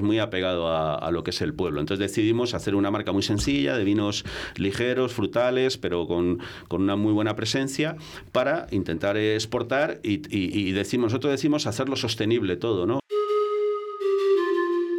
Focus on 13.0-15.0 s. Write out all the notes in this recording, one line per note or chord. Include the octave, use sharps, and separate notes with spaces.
G#4
G#4
G4
G4
F4
F4
F4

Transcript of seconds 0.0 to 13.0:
muy apegado a, lo que es el pueblo. Entonces decidimos hacer una marca muy sencilla de vinos ligeros, frutales, pero con, una muy buena presencia para intentar exportar y, decimos, nosotros decimos hacerlo sostenible todo, ¿no?